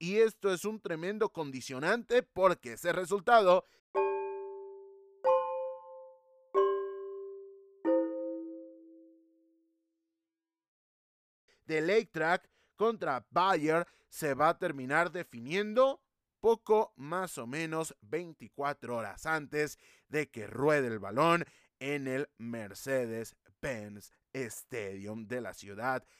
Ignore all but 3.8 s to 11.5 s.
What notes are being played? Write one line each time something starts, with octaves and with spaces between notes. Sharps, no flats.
G4 D5 A5
C5 A5 C6
G4 D5 C6
E4 A4 C5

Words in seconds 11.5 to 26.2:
del Eintracht contra Bayer se va a terminar definiendo poco más o menos 24 horas antes de que ruede el balón en el Mercedes-Benz Stadium de la ciudad